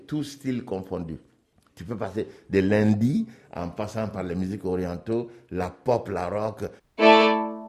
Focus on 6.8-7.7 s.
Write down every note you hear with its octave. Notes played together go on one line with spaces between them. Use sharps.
A3 E4 A4 D5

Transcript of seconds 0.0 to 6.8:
tous styles confondus. Tu peux passer de lundi en passant par les musiques orientaux, la pop, la rock.